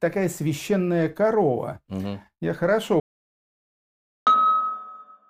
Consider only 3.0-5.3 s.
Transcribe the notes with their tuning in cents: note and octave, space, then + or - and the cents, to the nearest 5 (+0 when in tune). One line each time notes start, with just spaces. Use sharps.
D#6 +45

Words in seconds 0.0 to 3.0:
такая священная корова. Угу. Я хорошо